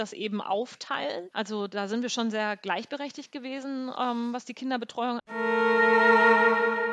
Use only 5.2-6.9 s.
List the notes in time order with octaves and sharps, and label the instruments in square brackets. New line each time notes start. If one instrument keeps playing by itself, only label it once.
[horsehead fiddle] A3 A#4